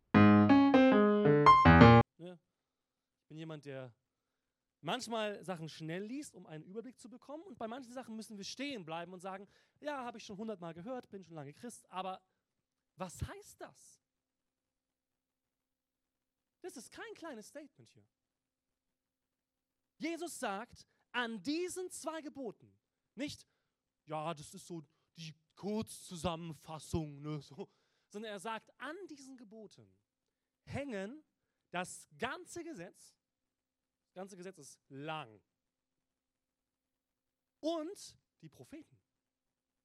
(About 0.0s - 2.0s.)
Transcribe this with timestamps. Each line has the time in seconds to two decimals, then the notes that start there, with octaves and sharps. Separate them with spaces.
0.14 G#2
0.49 C#4
0.74 C4
0.92 G#3
1.25 D3
1.46 C6
1.65 E2
1.81 A#2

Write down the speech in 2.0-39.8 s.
ne, ich bin jemand, der manchmal Sachen schnell liest, um einen Überblick zu bekommen. Und bei manchen Sachen müssen wir stehen bleiben und sagen, ja, habe ich schon hundertmal gehört, bin schon lange Christ, aber was heißt das? Das ist kein kleines Statement hier. Jesus sagt, an diesen zwei Geboten, nicht, ja, das ist so die Kurzzusammenfassung, ne, so, sondern er sagt, an diesen Geboten hängen das ganze Gesetz, das ganze Gesetz ist lang, und die Propheten.